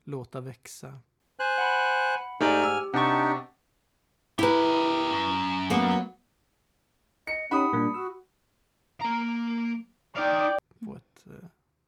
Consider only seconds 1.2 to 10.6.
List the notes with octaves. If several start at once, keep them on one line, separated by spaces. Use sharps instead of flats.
C5 G#5 F#6
F#5 B5
G#2 A3 D#4 G4 D5 G#5 F6
E6
C3 D4 D#4 G4 F#5 A5 C#6
E4 G4 A#4 B4
F#2
F#3 A#3 B3
D#5 C#7
C#4 D#4 G4 F#5 B5 D#6
A#2 G3 A#3 D4
F#4 E6
A#3 A#5
D#4 D5 F5 G5